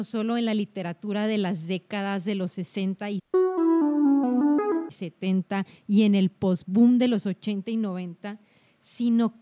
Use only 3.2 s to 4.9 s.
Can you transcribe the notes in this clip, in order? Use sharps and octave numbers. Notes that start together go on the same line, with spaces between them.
F#4
E4
D4
C#4
B3
D4
G#4
E4